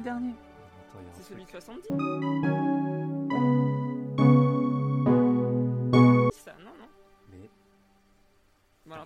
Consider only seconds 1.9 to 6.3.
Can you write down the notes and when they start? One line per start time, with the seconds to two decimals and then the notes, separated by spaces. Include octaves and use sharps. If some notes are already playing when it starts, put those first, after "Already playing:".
Already playing: D#3 F#3 C#4
1.99 D#6
2.22 B5
2.43 D#3 F#3 C#4 G#5
3.30 C#3 G#3 B3 B5
4.18 C#3 G#3 B3 C#6
5.06 B2 G#3 B3
5.93 B2 G#3 B3 C#6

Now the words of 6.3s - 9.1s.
ça, non, non Mais Bon, alors